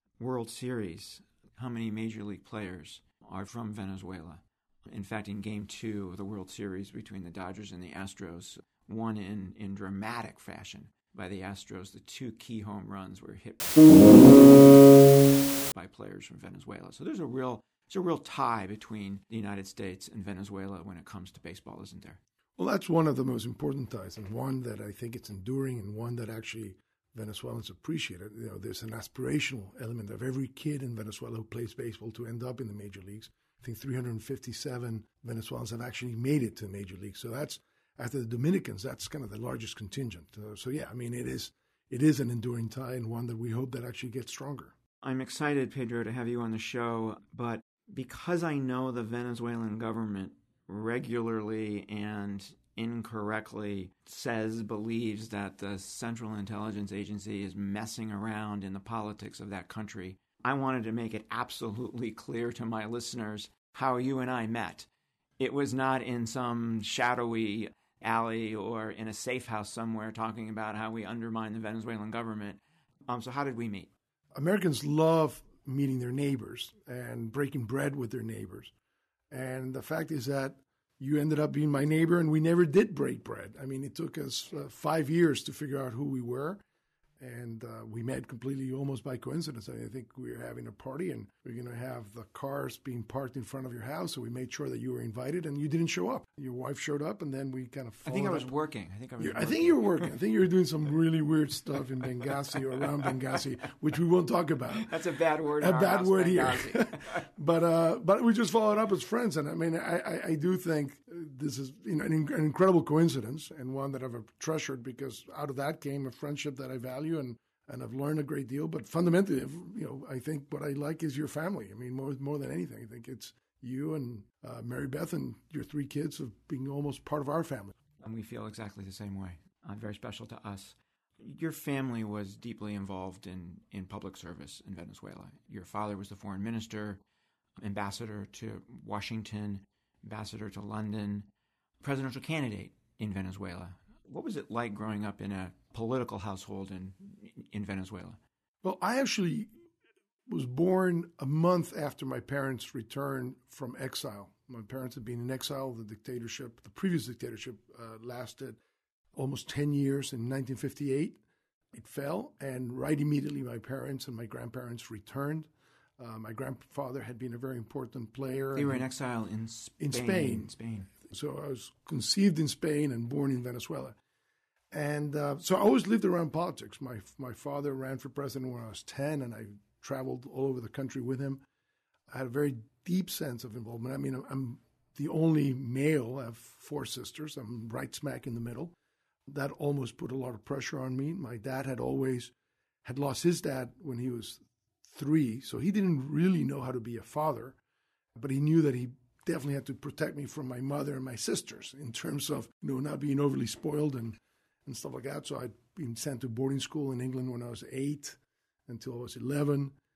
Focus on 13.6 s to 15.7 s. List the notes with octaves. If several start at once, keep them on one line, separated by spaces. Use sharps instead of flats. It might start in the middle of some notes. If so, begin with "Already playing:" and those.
D#3
F#2
G#2
B2
C#3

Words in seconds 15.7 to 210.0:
by players from Venezuela. So there's a real there's a real tie between the United States and Venezuela when it comes to baseball, isn't there? Well, that's one of the most important ties, and one that I think it's enduring, and one that actually Venezuelans appreciate. You know, there's an aspirational element of every kid in Venezuela who plays baseball to end up in the major leagues. I think 357 Venezuelans have actually made it to the major leagues. So that's after the Dominicans, that's kind of the largest contingent. Uh, so yeah, I mean, it is it is an enduring tie, and one that we hope that actually gets stronger. I'm excited, Pedro, to have you on the show, but because I know the Venezuelan government regularly and incorrectly says, believes that the Central Intelligence Agency is messing around in the politics of that country, I wanted to make it absolutely clear to my listeners how you and I met. It was not in some shadowy alley or in a safe house somewhere talking about how we undermine the Venezuelan government. Um, so, how did we meet? Americans love meeting their neighbors and breaking bread with their neighbors. And the fact is that you ended up being my neighbor, and we never did break bread. I mean, it took us uh, five years to figure out who we were. And uh, we met completely almost by coincidence. I, mean, I think we were having a party and we are going to have the cars being parked in front of your house. So we made sure that you were invited and you didn't show up. Your wife showed up and then we kind of. I think I was up. working. I think I was. I think you were working. I think you were doing some really weird stuff in Benghazi or around Benghazi, which we won't talk about. That's a bad word. A bad house, word here. but uh, but we just followed up as friends, and I mean, I, I, I do think this is you know an, an incredible coincidence and one that I've treasured because out of that came a friendship that I value and and I've learned a great deal. But fundamentally, you know, I think what I like is your family. I mean, more more than anything, I think it's you and uh, Mary Beth and your three kids of being almost part of our family. And we feel exactly the same way. Uh, very special to us. Your family was deeply involved in, in public service in Venezuela. Your father was the foreign minister, ambassador to Washington, ambassador to London, presidential candidate in Venezuela. What was it like growing up in a political household in in Venezuela? Well, I actually was born a month after my parents returned from exile. My parents had been in exile. The dictatorship, the previous dictatorship, uh, lasted almost 10 years in 1958. It fell, and right immediately, my parents and my grandparents returned. Uh, my grandfather had been a very important player. They were in exile in Spain. In Spain. Spain. So I was conceived in Spain and born in Venezuela. And uh, so I always lived around politics. My, my father ran for president when I was 10, and I traveled all over the country with him. I had a very deep sense of involvement. I mean, I'm the only male. I have four sisters. I'm right smack in the middle. That almost put a lot of pressure on me. My dad had always had lost his dad when he was three, so he didn't really know how to be a father, but he knew that he definitely had to protect me from my mother and my sisters in terms of you know not being overly spoiled and and stuff like that. So I'd been sent to boarding school in England when I was eight until I was eleven.